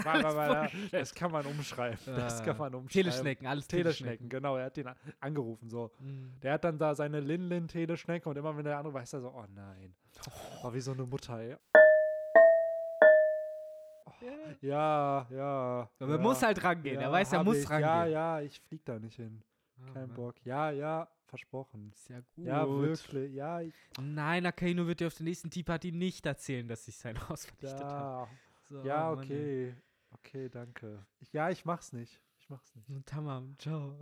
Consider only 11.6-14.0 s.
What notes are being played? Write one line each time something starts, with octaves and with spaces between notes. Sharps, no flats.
D#5
E5
D#5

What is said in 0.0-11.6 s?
War, war, war, das kann man umschreiben. Das Äh, kann man umschreiben. Teleschnecken, alles Teleschnecken, genau. Er hat den angerufen. So. Mhm. Der hat dann da seine Lin-Lin-Teleschnecke und immer wenn der andere weiß, er so, oh nein. Oh, wie so eine Mutter, ey.